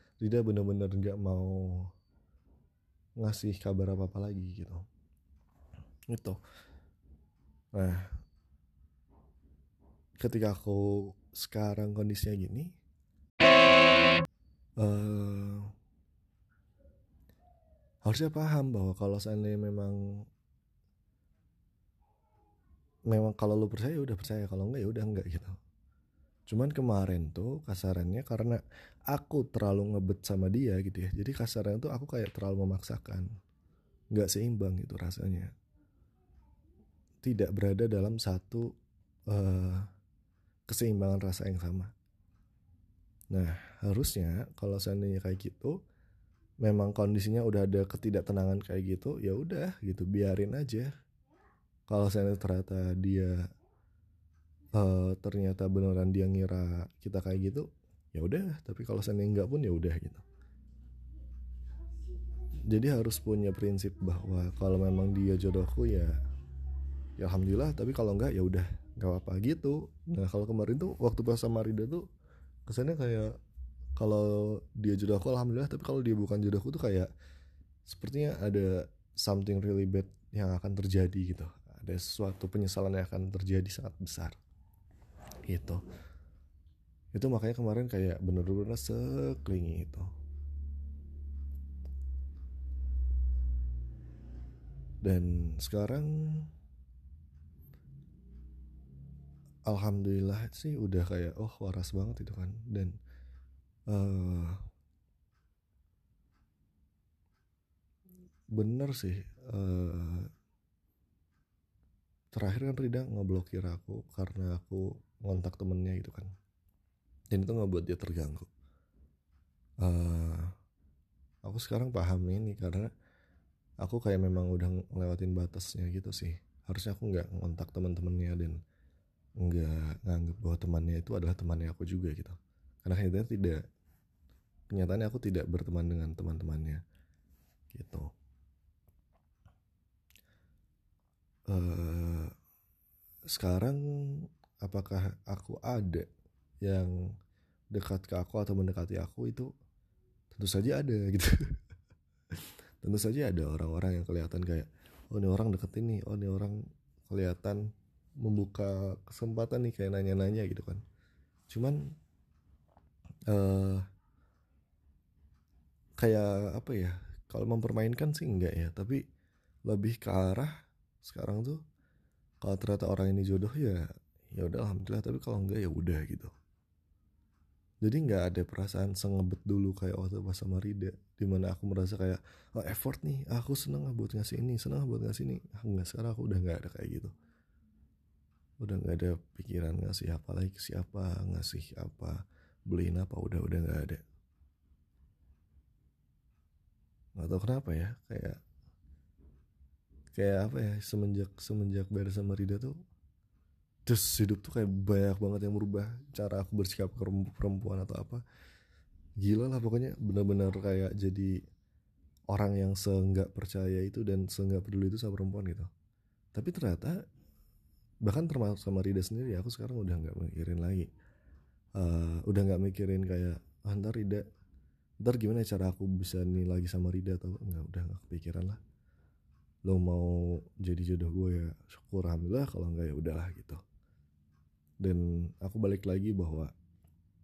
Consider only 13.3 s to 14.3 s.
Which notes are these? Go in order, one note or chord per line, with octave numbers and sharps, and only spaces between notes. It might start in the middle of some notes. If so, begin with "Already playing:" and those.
E2 C4 E4 C#5